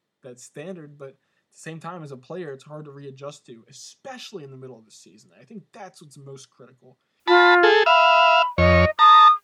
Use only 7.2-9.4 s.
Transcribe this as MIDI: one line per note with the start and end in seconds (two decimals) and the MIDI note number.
7.28 7.66 65
7.28 7.55 81
7.28 7.55 83
7.63 7.83 68
7.63 7.83 69
7.86 8.42 76
7.86 8.42 77
7.86 8.45 83
8.58 8.85 41
8.58 8.85 73
8.58 8.90 75
8.99 9.28 81
8.99 9.28 82
8.99 9.29 87